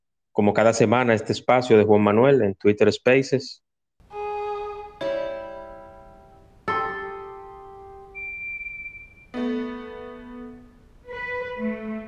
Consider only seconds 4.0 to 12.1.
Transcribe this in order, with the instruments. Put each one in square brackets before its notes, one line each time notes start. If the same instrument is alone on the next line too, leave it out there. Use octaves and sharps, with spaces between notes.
[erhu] G#4
[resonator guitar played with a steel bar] G3 E4 [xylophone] C#5
[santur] G4 C6 D#6 [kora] A4
[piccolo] D7
[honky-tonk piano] A3 B3
[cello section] B4
A3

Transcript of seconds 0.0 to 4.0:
como cada semana este espacio de Juan Manuel en Twitter Spaces.